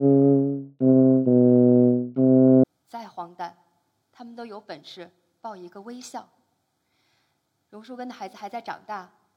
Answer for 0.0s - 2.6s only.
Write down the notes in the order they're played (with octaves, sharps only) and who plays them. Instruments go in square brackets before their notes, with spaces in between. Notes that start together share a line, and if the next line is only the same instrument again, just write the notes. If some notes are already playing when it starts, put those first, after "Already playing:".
Already playing: [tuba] C#3
C3
B2
C3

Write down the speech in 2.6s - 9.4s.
再荒诞，他们都有本事报一个微笑。榕树根的孩子还在长大，